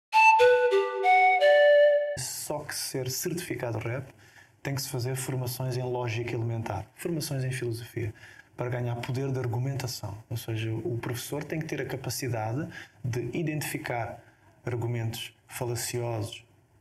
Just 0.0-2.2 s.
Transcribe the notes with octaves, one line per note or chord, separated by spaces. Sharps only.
A5
B4
G4
F#5
D5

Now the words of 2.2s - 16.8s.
só que ser certificado rap, tem que se fazer formações em lógica elementar, formações em filosofia para ganhar poder de argumentação. Ou seja, o professor tem que ter a capacidade de identificar argumentos falaciosos,